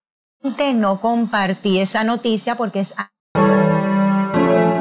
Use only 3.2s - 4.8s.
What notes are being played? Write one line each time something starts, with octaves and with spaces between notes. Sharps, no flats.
E3 G3 A4 C#5
F3 A3 C#4